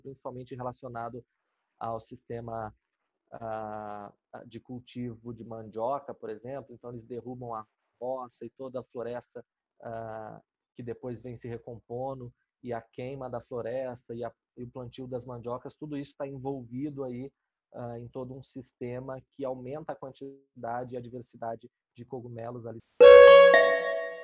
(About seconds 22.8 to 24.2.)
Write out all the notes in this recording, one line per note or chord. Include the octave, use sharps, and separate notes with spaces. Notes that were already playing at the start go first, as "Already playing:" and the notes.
B4 C#5
C#6
E5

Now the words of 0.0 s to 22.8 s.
principalmente relacionado ao sistema de cultivo de mandioca, por exemplo. Então eles derrubam a roça e toda a floresta que depois vem se recompondo e a queima da floresta e, a, e o plantio das mandiocas, tudo isso está envolvido aí uh, em todo um sistema que aumenta a quantidade e a diversidade de cogumelos ali